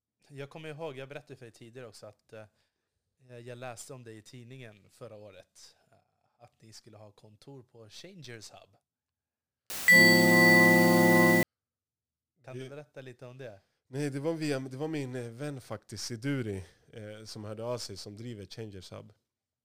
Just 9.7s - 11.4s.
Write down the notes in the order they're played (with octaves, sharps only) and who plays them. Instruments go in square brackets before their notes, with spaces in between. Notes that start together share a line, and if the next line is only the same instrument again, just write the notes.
[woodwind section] A2 F3 G#3 B3 F4 [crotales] B6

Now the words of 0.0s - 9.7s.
jag kommer ihåg, jag berättade för dig tidigare också att eh, jag läste om dig i tidningen förra året. eh, Att ni skulle ha kontor på Changers Hub.